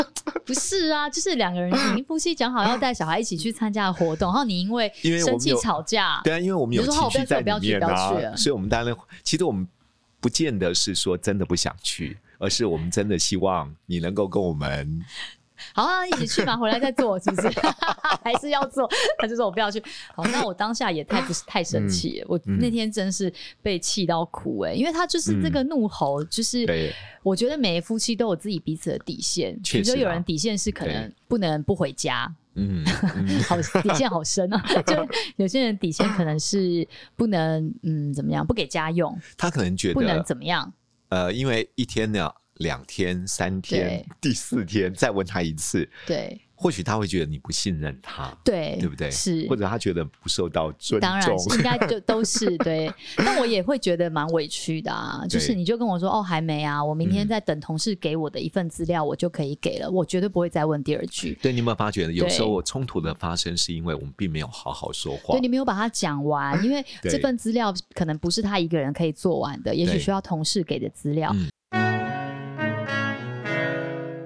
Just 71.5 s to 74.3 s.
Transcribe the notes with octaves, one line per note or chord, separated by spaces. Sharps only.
A2 F#4
C#3
A2 D#4
A2 C#4
B2
C#3 E3 G#3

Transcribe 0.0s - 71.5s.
不是啊，就是两个人已经夫妻讲好要带小孩一起去参加活动， 然后你因为生气吵架，对啊，因为我们有情绪在里面啊，所以我们当然，其实我们不见得是说真的不想去，而是我们真的希望你能够跟我们。好啊，一起去嘛，回来再做，是不是？还是要做？他就说我不要去。好，那我当下也太不是太生气了，嗯，我那天真是被气到哭哎，欸，因为他就是这个怒吼，嗯，就是我觉得每个夫妻都有自己彼此的底线，比如说有人底线是可能不能不回家，嗯，好底线好深啊，就有些人底线可能是不能嗯怎么样不给家用，他可能觉得不能怎么样，呃，因为一天呢。两天、三天，第四天再问他一次，对。或许他会觉得你不信任他，对，对不对？是，或者他觉得不受到尊重，当然 应该就都是对。但我也会觉得蛮委屈的啊，就是你就跟我说哦，还没啊，我明天在等同事给我的一份资料，我就可以给了，我绝对不会再问第二句。对，你有没有发觉，有时候我冲突的发生是因为我们并没有好好说话，对，你没有把它讲完， 因为这份资料可能不是他一个人可以做完的，也许需要同事给的资料。